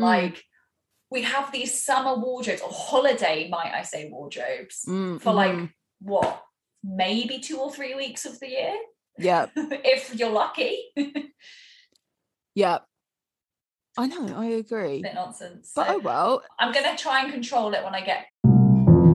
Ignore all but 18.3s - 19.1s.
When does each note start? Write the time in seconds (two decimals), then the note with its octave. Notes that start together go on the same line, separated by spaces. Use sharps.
18.44 C2
18.87 F2 E3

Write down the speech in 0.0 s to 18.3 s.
like we have these summer wardrobes or holiday, might I say, wardrobes Mm, for like mhm. what maybe two or three weeks of the year yeah, if you're lucky yeah. I know, I agree. bit nonsense But So oh well, i'm gonna try and control it when i get